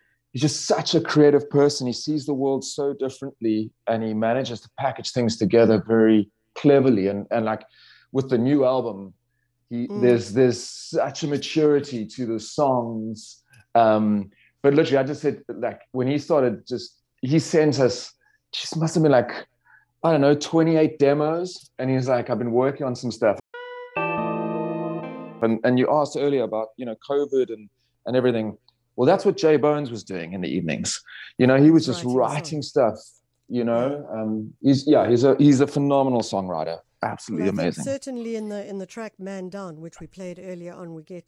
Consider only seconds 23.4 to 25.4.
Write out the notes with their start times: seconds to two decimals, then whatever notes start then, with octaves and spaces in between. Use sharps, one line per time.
23.54 B4
23.97 E3 F4 G4 D5 A5
24.18 A3 D#5
24.54 A#4
25.03 C4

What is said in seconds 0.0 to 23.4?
he's just such a creative person. He sees the world so differently, and he manages to package things together very cleverly. And and like with the new album, he there's there's such a maturity to the songs. Um, but literally, I just said like when he started, just he sent us just must have been like I don't know, 28 demos. And he's like, I've been working on some stuff.